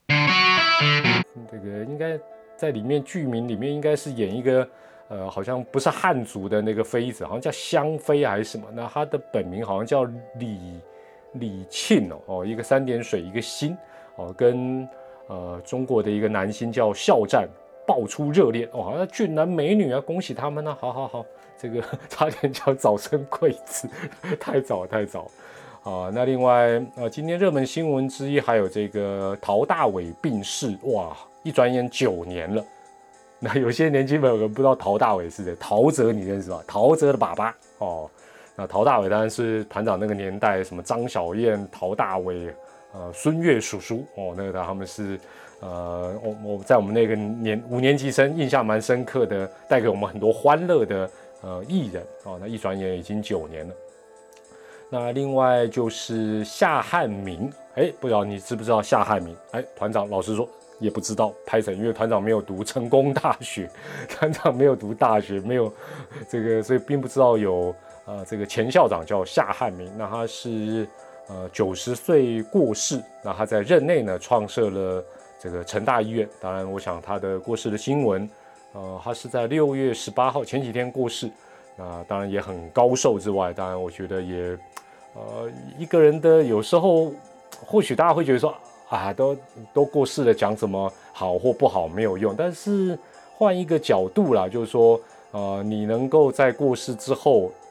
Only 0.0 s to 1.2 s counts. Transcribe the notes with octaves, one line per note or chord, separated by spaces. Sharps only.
D3
F#4 C#5
E4 E5
D3
A#2 F#3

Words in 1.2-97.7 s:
这个应该在里面剧名里面应该是演一个。呃，好像不是汉族的那个妃子，好像叫香妃还是什么？那她的本名好像叫李李沁哦，哦，一个三点水一个心哦，跟呃中国的一个男星叫肖战爆出热恋哦，好像俊男美女啊，恭喜他们呢！好好好，这个 差点叫早生贵子，太早太早啊！那另外呃，今天热门新闻之一还有这个陶大伟病逝，哇，一转眼九年了。那有些年轻朋友可能不知道陶大伟是谁，陶喆你认识吧？陶喆的爸爸哦。那陶大伟当然是团长那个年代，什么张小燕、陶大伟、呃孙悦叔叔哦，那个他们是呃我我在我们那个年五年级生印象蛮深刻的，带给我们很多欢乐的呃艺人哦。那一转眼已经九年了。那另外就是夏汉民，哎，不知道你知不知道夏汉民？哎，团长老实说。也不知道拍成，因为团长没有读成功大学，团长没有读大学，没有这个，所以并不知道有呃这个前校长叫夏汉民，那他是呃九十岁过世，那他在任内呢创设了这个成大医院。当然，我想他的过世的新闻，呃，他是在六月十八号前几天过世，那当然也很高寿之外，当然我觉得也呃一个人的有时候或许大家会觉得说。啊，都都过世了，讲什么好或不好没有用。但是换一个角度啦，就是说，呃，你能够在过世之后，